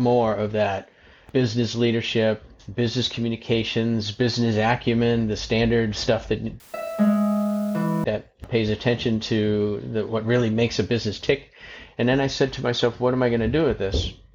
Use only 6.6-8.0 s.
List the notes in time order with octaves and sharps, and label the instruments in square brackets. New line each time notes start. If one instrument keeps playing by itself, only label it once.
[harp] E5
G#3
E3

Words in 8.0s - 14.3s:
that pays attention to the, what really makes a business tick. And then I said to myself, what am I going to do with this?